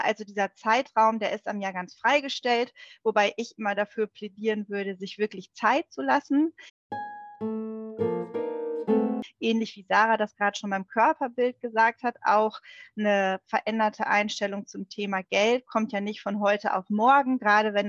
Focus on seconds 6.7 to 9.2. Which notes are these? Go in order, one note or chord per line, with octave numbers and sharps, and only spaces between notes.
G#5
A3
F3 A#3 A4 A#4
A#3 D4 D#4 A#4 B4
G#3 A3 B3 C4 A4